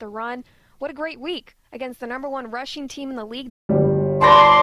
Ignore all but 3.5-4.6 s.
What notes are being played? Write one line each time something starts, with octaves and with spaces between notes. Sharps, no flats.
G1 G3
D5 A5 B5 C6 A#6